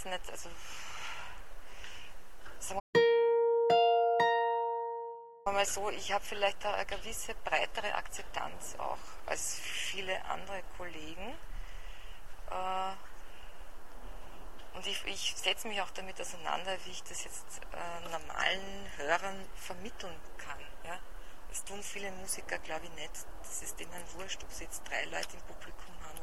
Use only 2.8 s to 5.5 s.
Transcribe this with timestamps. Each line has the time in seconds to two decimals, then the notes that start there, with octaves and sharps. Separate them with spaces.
2.95 A#4
3.70 F5
4.20 A#5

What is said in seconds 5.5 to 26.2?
wir mal so, ich habe vielleicht eine gewisse breitere Akzeptanz auch als viele andere Kollegen. Äh, und ich, ich setze mich auch damit auseinander, wie ich das jetzt äh, normalen Hörern vermitteln kann. Ja? Das tun viele Musiker, glaube ich, nicht. Das ist denen wurscht, ob sie jetzt drei Leute im Publikum haben